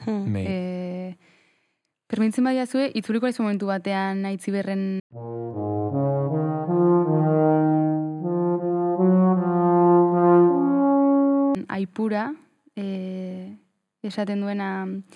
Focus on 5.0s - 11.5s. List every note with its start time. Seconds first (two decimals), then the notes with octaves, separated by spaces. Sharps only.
5.14 A#2
5.53 G#2
5.91 C#3
6.29 D#3
6.67 F3
7.05 D#3
8.21 F3
8.58 F3
8.97 F#3
9.35 F3
10.11 F3
10.50 C#4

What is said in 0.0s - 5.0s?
Hmm. E, permintzen badia zue, itzuriko aizu momentu batean aitzi berren